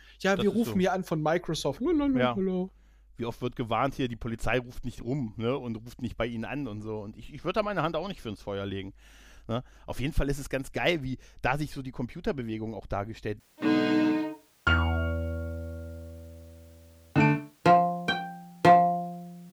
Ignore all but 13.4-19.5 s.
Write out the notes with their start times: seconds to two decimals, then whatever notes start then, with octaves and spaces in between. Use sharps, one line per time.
13.62 B1 G#2 D3 D#4
14.67 E2 C#6 F6
17.16 D3 A3 D7
17.66 F3
18.08 G5
18.65 F3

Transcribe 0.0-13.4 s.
Ja, das wir rufen so. hier an von Microsoft. Lalalala. Ja. Wie oft wird gewarnt hier, die Polizei ruft nicht rum ne, und ruft nicht bei ihnen an und so. Und ich, ich würde da meine Hand auch nicht für ins Feuer legen. Ne? Auf jeden Fall ist es ganz geil, wie da sich so die Computerbewegungen auch dargestellt